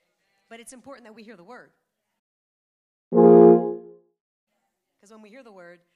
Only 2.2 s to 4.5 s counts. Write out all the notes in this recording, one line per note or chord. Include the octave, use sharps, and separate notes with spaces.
F3 A#3 F4 G#4